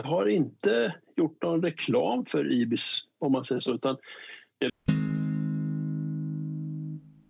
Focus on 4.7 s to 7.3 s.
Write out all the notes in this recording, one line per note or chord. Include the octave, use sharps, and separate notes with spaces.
D#3 G#3 C4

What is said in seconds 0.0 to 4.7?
har inte gjort någon reklam för IBIS om man säger så utan det